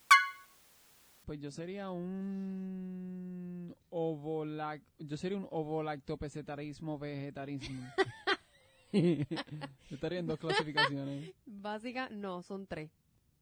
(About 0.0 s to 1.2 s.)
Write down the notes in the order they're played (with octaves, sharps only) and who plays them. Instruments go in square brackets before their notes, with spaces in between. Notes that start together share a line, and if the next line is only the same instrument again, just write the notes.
[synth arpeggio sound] C#6 F#6 G#6 C7